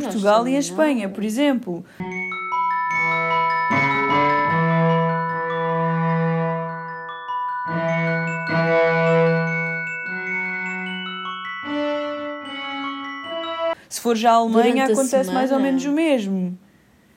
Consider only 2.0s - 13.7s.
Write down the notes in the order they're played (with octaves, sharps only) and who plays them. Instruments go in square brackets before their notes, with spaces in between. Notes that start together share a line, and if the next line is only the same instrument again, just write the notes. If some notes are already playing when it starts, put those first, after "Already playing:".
Already playing: [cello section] F#3
[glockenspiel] C#7
E6
B5
A6
[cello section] E3 [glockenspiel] C#7
[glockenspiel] E6
B5
A6
[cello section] C#3 [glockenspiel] C#7
[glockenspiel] E6
[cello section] D3 [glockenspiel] B5
[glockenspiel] A6
[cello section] E3 [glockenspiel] A6
[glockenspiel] D6
B5
F#6
[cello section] E3 [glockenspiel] A6
[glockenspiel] D6
B5
F#6
A6
D6
B5
F#6
A6
D6
B5
F#6
[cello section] E3 [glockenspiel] F#6
[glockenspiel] C#7
F#6
E7
[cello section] E3 [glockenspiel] F#6
[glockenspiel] C#7
F#6
E7
F#6
C#7
F#6
E7
[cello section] F#3 [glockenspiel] F#6
[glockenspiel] C#7
F#6
E7
F#7
E6
C#6
B6
[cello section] D4 [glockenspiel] F#7
[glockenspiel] E6
C#6
B6
[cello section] C#4 [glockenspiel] F#7
[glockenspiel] E6
C#6
B6
[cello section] E4 [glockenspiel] F#7
[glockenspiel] E6